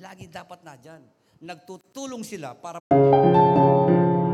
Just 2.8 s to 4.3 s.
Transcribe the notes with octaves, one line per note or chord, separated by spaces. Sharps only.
C#3 F5
G5
F3
A5
C#3 A5
F3